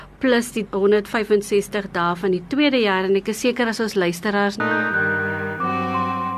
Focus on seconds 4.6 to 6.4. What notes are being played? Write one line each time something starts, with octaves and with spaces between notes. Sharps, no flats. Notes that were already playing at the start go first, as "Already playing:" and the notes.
Already playing: A#2 A3 D#4 D#6 F#6
G6
G2 D#3 G3 F#6
G2 F#3 C4 F#4 D6
C6